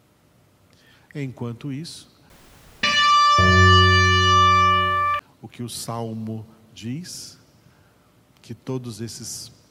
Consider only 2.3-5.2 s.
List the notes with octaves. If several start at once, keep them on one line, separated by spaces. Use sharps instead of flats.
D5
F#2